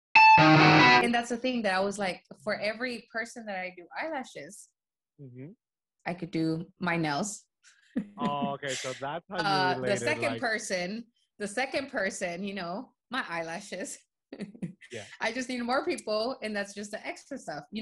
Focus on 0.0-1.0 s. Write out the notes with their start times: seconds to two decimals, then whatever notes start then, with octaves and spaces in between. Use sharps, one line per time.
0.16 A5
0.39 D#3
0.56 D#3 F#4
0.79 F#4 B4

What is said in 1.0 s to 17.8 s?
and that's the thing that I was like, for every person that I do eyelashes, Mhm. I could do my nails. Oh, okay. So that's how you Uh, the second like, person, the second person, you know, my eyelashes. Yeah. I just need more people, and that's just the extra stuff. You